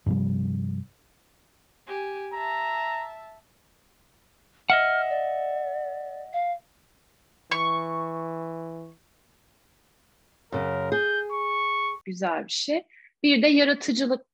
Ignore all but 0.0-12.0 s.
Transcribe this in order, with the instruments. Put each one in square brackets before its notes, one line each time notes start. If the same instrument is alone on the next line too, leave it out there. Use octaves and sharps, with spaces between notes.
[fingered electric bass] G2 C3 F3 G3
[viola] G4 G#5
[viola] E5 A5 [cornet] A#5
[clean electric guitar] D#5 E5 F#5 [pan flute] F6
[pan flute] D5
F5
[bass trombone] E3 [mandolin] C#6
[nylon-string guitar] F#2 C#3 [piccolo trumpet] A#4
[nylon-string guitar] G#4 [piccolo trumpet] G6
[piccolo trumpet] C#6